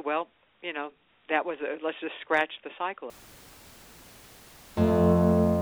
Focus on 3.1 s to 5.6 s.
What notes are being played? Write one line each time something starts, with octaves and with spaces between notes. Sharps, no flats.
F2 A3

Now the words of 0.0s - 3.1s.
well you know that was a, let's just scratch the cycle